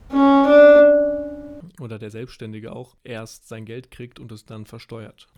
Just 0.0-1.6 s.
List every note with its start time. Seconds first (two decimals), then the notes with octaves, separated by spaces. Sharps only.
0.12 C#4
0.47 D4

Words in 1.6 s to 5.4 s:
oder der Selbstständige auch erst sein Geld kriegt und es dann versteuert.